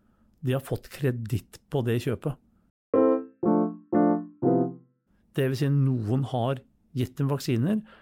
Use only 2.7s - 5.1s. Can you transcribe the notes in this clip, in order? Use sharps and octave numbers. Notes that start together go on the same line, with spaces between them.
C4 E4 A4
F3 A3 D4
F3 A3 D4
C3 F3 B3 E4 B4